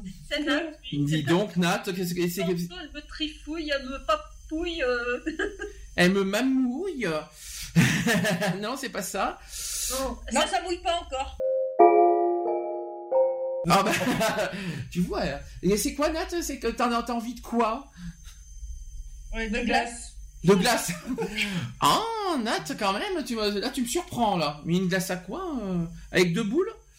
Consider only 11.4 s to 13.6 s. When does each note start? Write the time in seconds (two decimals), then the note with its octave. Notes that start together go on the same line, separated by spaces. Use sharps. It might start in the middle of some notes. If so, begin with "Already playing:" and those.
Already playing: C5 D#5
11.79 F4 G#4 D5 F5 G#5
12.45 A#4 D#5 G#5
13.12 C5 G5 A#5